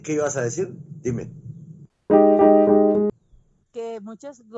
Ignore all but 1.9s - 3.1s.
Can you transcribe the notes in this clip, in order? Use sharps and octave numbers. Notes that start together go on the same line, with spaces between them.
G#3 D#4 G4
G#3 D#4 G4
G#3 D#4 G4
G#3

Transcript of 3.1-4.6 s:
Que muchos